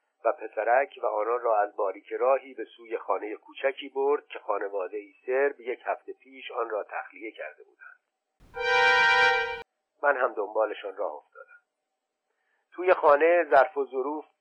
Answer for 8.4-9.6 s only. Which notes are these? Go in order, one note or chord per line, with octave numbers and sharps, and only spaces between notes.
A#4 B4 G5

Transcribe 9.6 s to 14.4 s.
من هم دنبالشان راه افتادم. توی خانه ظرف و ظروف